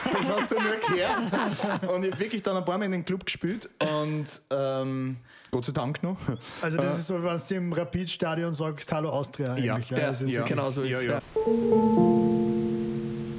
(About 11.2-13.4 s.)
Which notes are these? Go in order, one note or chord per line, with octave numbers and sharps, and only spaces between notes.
A4
A#3 A#4
G#4
A3 A4
F3 F4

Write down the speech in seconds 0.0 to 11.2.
Das hast du nur gehört. Und ich habe wirklich dann ein paar Mal in den Club gespielt und ähm, Gott sei Dank noch. Also das ist so, wenn du im Rapid-Stadion sagst, Hallo Austria Ja, eigentlich. ja, das ist ja. genau so ist ja, es,